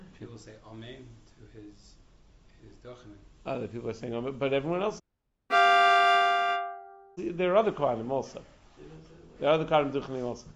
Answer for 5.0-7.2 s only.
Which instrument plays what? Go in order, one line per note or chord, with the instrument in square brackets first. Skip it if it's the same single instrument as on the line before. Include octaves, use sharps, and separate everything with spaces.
[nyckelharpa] G4 F5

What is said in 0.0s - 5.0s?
People say Amen to his his dochenim. Other people are saying Amen, but everyone else.